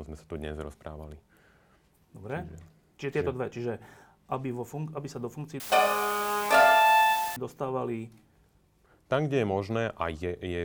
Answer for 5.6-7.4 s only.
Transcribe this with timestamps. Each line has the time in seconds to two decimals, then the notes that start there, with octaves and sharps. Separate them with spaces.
5.72 G#3 D5 D#5 F#5
6.51 D5 E5 F5 A5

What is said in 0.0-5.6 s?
sme sa tu dnes rozprávali. Dobre. Čiže, Čiže tieto dve. Čiže aby, vo fun- aby sa do funkcií